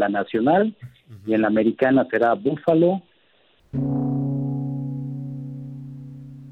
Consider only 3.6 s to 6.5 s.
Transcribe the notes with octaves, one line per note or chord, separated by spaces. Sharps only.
C#3 B3 C#4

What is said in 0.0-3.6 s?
la Nacional. Y en la Americana será Buffalo